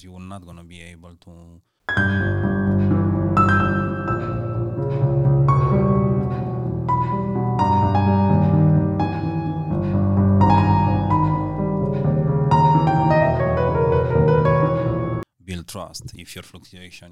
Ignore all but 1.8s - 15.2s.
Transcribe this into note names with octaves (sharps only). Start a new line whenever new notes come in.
G#6
G2 G6
G1
G2
G1
E3
G1
G2 E6
G6
G1 E6
G1
A#1 E6
A#1
A#1
C#3
C#2
C#2
E1 C#6
G3
E1
B2
E2
E2
B1 B5
G3
B2
G2 A#5
G2
G#5
G3
D#2
D#3
D#2
E3 G#5
E3
E3
G1
G2
G2
G#1 A#5
G#5
A#5
G#1
G#1
D#3 B5
D#3
G3
C#3
D#2
C#3
D#2 A#5
E3
G5
D#2
D#5
E1 E5
C#5
E2
B4
C#3
A#4
E1 B4
A#4
D#2
B4
E1
C#5
E3
A#1